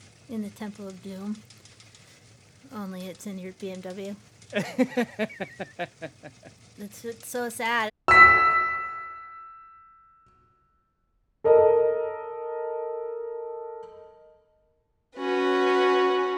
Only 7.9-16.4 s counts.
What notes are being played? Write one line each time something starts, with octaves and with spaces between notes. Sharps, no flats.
E6 B6
A4 A#4 D#5
C#4 F#4 B4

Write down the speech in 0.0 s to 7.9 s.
in the Temple of Doom. Only it's in your BMW. it's, it's so sad.